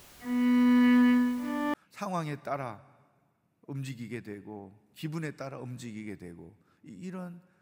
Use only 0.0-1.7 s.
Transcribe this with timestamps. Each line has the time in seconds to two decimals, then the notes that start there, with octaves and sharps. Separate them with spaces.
0.25 B3
1.42 D4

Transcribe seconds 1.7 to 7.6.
상황에 따라 움직이게 되고 기분에 따라 움직이게 되고 이런